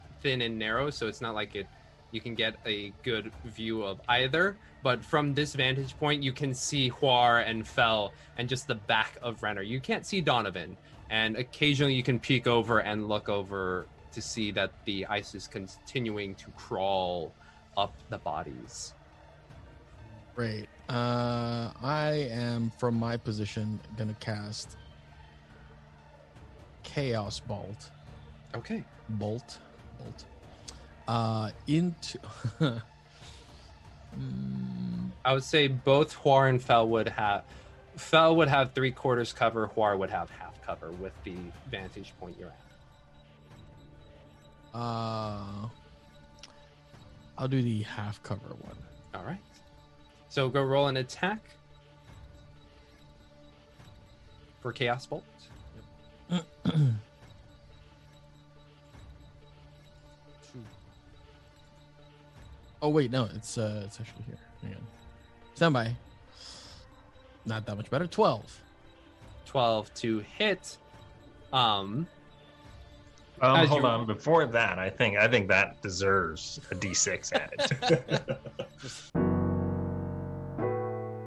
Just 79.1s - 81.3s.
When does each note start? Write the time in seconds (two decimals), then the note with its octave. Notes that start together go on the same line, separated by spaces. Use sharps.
79.15 F#1 F#2 E3 B3 F#4
80.58 A2 A3 F#4 B4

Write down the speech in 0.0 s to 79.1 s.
thin and narrow, so it's not like it you can get a good view of either. But from this vantage point, you can see Huar and Fel and just the back of Renner. You can't see Donovan, and occasionally you can peek over and look over to see that the ice is continuing to crawl up the bodies. Great. Uh, I am from my position gonna cast Chaos Bolt. Okay. Bolt. Uh, into. Mm, I would say both Huar and Fel would have Fel would have three quarters cover, Huar would have half cover with the vantage point you're at. uh, I'll do the half cover one. All right. So go roll an attack for Chaos Bolt. Oh wait, no, it's uh, it's actually here. Hang on. Stand by. Not that much better. Twelve. 12 to hit. Um, Um, hold you- on. Before that, I think I think that deserves a D6 added.